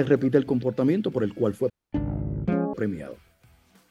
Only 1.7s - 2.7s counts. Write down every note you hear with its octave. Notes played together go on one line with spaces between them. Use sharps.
G#1 C#2 D4
F3 G#3 C#4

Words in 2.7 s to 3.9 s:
premiado.